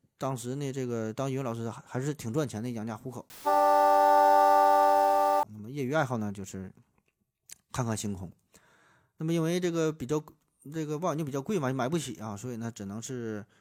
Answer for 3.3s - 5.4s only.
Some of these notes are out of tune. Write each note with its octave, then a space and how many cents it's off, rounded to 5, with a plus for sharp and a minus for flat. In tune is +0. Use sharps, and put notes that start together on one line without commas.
D4 +0 G4 +5